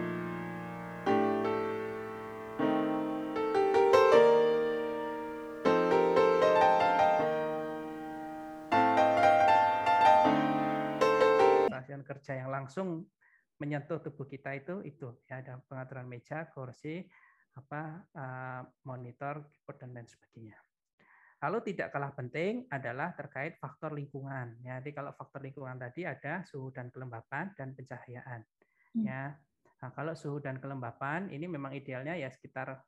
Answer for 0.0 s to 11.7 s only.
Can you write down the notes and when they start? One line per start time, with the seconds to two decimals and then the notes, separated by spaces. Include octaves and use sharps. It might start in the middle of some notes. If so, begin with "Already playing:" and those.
Already playing: A#2 F3 A3 D#4
1.06 A2 A3 D4 G4
1.44 A4
2.59 D#3 A3 C4 D#4
3.36 A4
3.54 G4
3.74 G4 A#4
3.93 A4 C5
4.12 D#3 A#3 D#4 A#4 D5
5.65 F3 C4 D#4 A4 C5
5.91 G4 A#4
6.16 A4 C5
6.42 C5 D#5
6.55 A5
6.61 D#5 G5
6.80 F5 A5
6.99 D#5 G5
7.19 D#3 A#3 D#4
8.72 A2 A3 C4 F5 A5
8.97 D#5 G5
9.17 F5
9.23 D#5 G5
9.40 G5
9.48 F5 A5
9.86 F5 A5
10.01 A5
10.05 D#5 G5
10.24 D3 A3 C4 D#4
11.01 A4 C5
11.20 A4 C5
11.39 G4 A#4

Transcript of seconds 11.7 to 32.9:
stasiun kerja yang langsung menyentuh tubuh kita itu itu ya ada pengaturan meja, kursi, apa uh, monitor, keyboard dan lain sebagainya. Lalu tidak kalah penting adalah terkait faktor lingkungan. Ya, jadi kalau faktor lingkungan tadi ada suhu dan kelembapan dan pencahayaan. Hmm. Ya. Nah, kalau suhu dan kelembapan ini memang idealnya ya sekitar